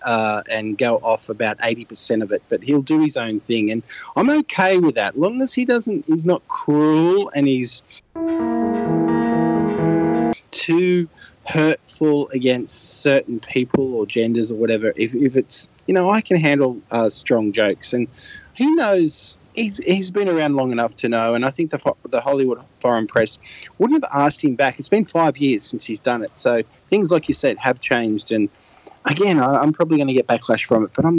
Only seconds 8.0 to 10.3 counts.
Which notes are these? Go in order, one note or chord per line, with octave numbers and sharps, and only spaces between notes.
E4
A#3
G#3
E3
A#3
E3
G#3
E3
A#3